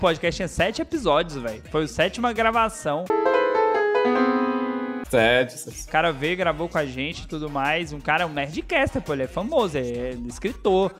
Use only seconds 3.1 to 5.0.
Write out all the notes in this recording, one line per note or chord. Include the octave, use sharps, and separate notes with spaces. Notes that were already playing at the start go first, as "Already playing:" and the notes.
Already playing: E4 G#4 A4
C5
B4
A4
G#4
B4
B3
C4